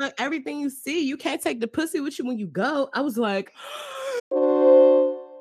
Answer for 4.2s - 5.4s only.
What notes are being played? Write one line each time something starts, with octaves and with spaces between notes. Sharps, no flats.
D4 F#4 C5